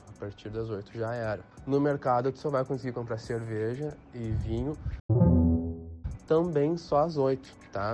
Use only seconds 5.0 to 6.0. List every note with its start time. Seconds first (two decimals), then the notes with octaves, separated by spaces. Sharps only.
5.09 A2
5.15 B2
5.20 F3
5.25 E2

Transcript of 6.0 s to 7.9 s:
também só às 8, tá?